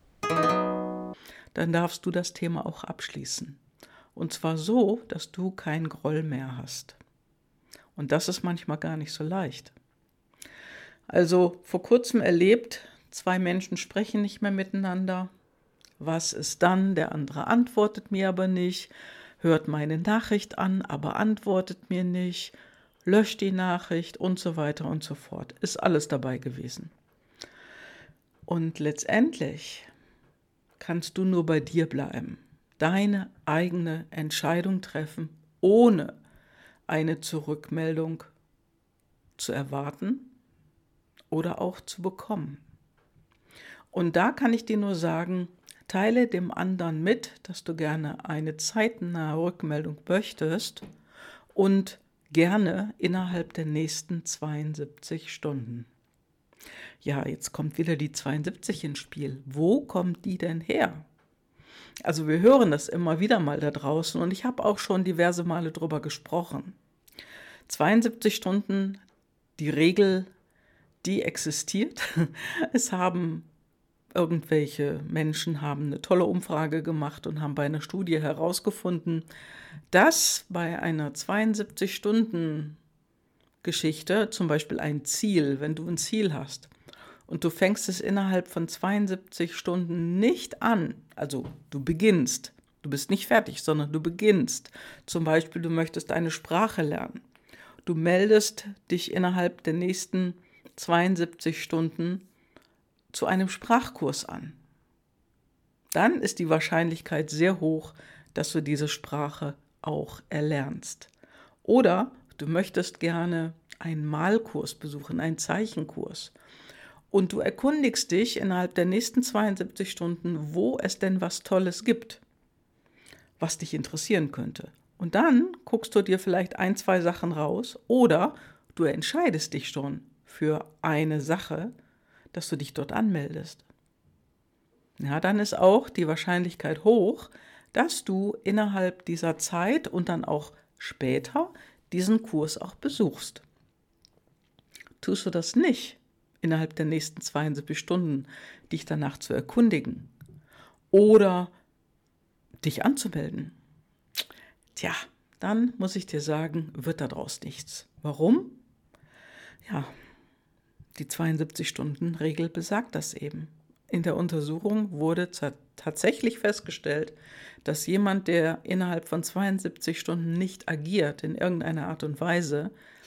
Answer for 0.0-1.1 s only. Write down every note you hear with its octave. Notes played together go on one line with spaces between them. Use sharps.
G#4
E3
D#4
B3
F#3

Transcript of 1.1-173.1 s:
dann darfst du das Thema auch abschließen. Und zwar so, dass du keinen Groll mehr hast. Und das ist manchmal gar nicht so leicht. Also vor kurzem erlebt, zwei Menschen sprechen nicht mehr miteinander. Was ist dann? Der andere antwortet mir aber nicht, hört meine Nachricht an, aber antwortet mir nicht, löscht die Nachricht und so weiter und so fort. Ist alles dabei gewesen. Und letztendlich kannst du nur bei dir bleiben, deine eigene Entscheidung treffen, ohne eine Zurückmeldung zu erwarten oder auch zu bekommen. Und da kann ich dir nur sagen, Teile dem anderen mit, dass du gerne eine zeitnahe Rückmeldung möchtest und gerne innerhalb der nächsten 72 Stunden. Ja, jetzt kommt wieder die 72 ins Spiel. Wo kommt die denn her? Also wir hören das immer wieder mal da draußen und ich habe auch schon diverse Male drüber gesprochen. 72 Stunden, die Regel, die existiert. Es haben irgendwelche Menschen haben eine tolle Umfrage gemacht und haben bei einer Studie herausgefunden, dass bei einer 72 Stunden Geschichte, zum Beispiel ein Ziel, wenn du ein Ziel hast und du fängst es innerhalb von 72 Stunden nicht an, also du beginnst, du bist nicht fertig, sondern du beginnst. Zum Beispiel, du möchtest eine Sprache lernen. Du meldest dich innerhalb der nächsten 72 Stunden zu einem Sprachkurs an. Dann ist die Wahrscheinlichkeit sehr hoch, dass du diese Sprache auch erlernst. Oder du möchtest gerne einen Malkurs besuchen, einen Zeichenkurs. Und du erkundigst dich innerhalb der nächsten 72 Stunden, wo es denn was Tolles gibt, was dich interessieren könnte. Und dann guckst du dir vielleicht ein, zwei Sachen raus oder du entscheidest dich schon für eine Sache, dass du dich dort anmeldest. Ja, dann ist auch die Wahrscheinlichkeit hoch, dass du innerhalb dieser Zeit und dann auch später diesen Kurs auch besuchst. Tust du das nicht innerhalb der nächsten 72 Stunden, dich danach zu erkundigen oder dich anzumelden, tja, dann muss ich dir sagen, wird daraus nichts. Warum? Ja, die 72-Stunden-Regel besagt das eben. In der Untersuchung wurde tatsächlich festgestellt, dass jemand, der innerhalb von 72 Stunden nicht agiert in irgendeiner Art und Weise,